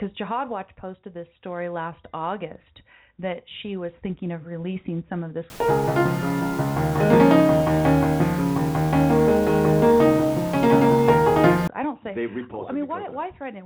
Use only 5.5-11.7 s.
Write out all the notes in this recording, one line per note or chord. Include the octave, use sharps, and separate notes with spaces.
A#4
C#2 G#4
C#2
F4
F3
C#3
C#2
C#2
D#2
D#2 G#3
F3 A#3
C#4
C#3 D#4
D#2
D#2
D#2 C#4
D#2
F3
C#3
D#2
D#2
D#2 C#4
D#3 A#3
D#2 G#3
D#3 G#3
D#2 G#3
D#3 A#3
C#2 D#4
C#2
F3
C#3 C#4
A#3
C#2 C#4
A#3
C#2
D#2 A#4
D#2 G#4
D#4
F3 F4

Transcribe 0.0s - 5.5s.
Because Jihad Watch posted this story last August that she was thinking of releasing some of this.